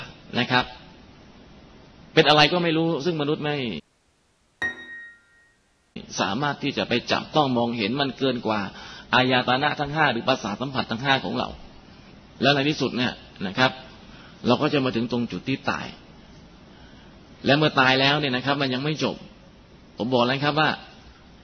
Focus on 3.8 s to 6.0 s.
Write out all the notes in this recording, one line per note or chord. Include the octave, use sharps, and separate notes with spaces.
A#6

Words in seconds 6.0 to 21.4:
สามารถที่จะไปจับต้องมองเห็นมันเกินกว่าอายาตนะทั้งห้าหรือภาษาสัมผัสทั้งห้าของเราแล้วในที่สุดเนี่ยนะครับเราก็จะมาถึงตรงจุดที่ตายและเมื่อตายแล้วเนี่ยนะครับ มันยังไม่จบผมบอกแล้วครับว่า